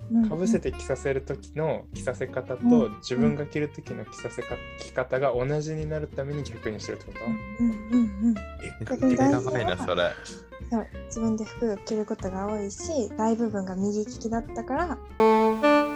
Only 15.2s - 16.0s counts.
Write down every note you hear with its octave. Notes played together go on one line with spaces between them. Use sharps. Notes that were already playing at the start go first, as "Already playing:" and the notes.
Already playing: A3
D4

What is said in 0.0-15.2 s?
かぶせて着させる時の着させ方と、うん自分が着る時の着させか着方が同じになるために逆にしてるってこと、うんうんうんえやばいな、それ。そう。自分で服を着ることが多いし大部分が右利きだったから